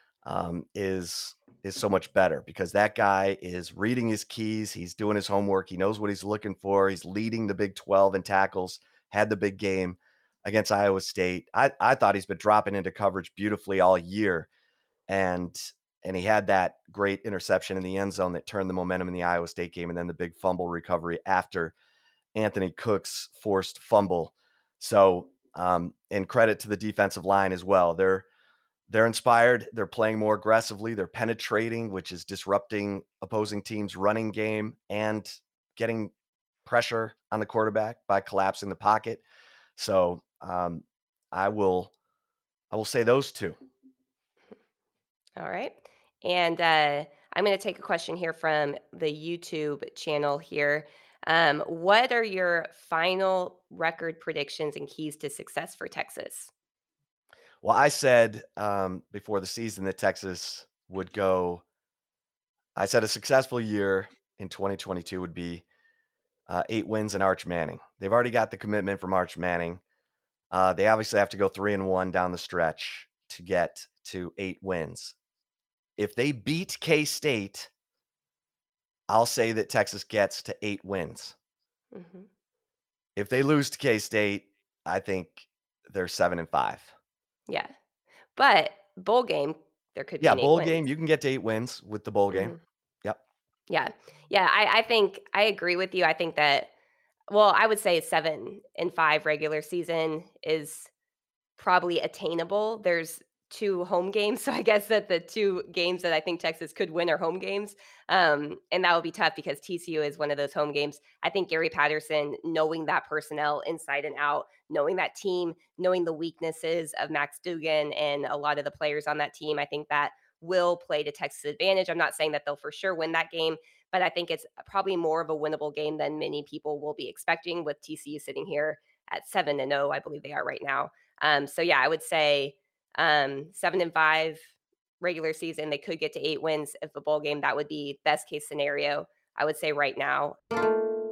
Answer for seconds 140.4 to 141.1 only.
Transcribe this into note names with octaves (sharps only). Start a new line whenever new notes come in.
A3 A#3 D#4 F4 A4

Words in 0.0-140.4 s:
um, is is so much better because that guy is reading his keys, he's doing his homework, he knows what he's looking for, he's leading the Big 12 in tackles, had the big game against Iowa State. I, I thought he's been dropping into coverage beautifully all year. And and he had that great interception in the end zone that turned the momentum in the Iowa State game and then the big fumble recovery after Anthony Cook's forced fumble. So, um, and credit to the defensive line as well. They're they're inspired. They're playing more aggressively. They're penetrating, which is disrupting opposing teams' running game and getting pressure on the quarterback by collapsing the pocket. So, um, I will I will say those two. All right. And uh, I'm going to take a question here from the YouTube channel here. Um, what are your final record predictions and keys to success for Texas? Well, I said um, before the season that Texas would go. I said a successful year in 2022 would be uh, eight wins and Arch Manning. They've already got the commitment from Arch Manning. Uh, they obviously have to go three and one down the stretch to get to eight wins. If they beat K State, I'll say that Texas gets to eight wins. Mm-hmm. If they lose to K State, I think they're seven and five. Yeah, but bowl game there could yeah bowl wins. game you can get to eight wins with the bowl game. Mm-hmm. Yep. Yeah, yeah. I, I think I agree with you. I think that well, I would say seven and five regular season is probably attainable. There's two home games. So I guess that the two games that I think Texas could win are home games. Um, and that will be tough because TCU is one of those home games. I think Gary Patterson, knowing that personnel inside and out, knowing that team, knowing the weaknesses of Max Duggan and a lot of the players on that team, I think that will play to Texas' advantage. I'm not saying that they'll for sure win that game, but I think it's probably more of a winnable game than many people will be expecting with TCU sitting here at 7 and 0, I believe they are right now. Um, so yeah, I would say um, seven and five regular season. They could get to eight wins if a bowl game. That would be best case scenario. I would say right now.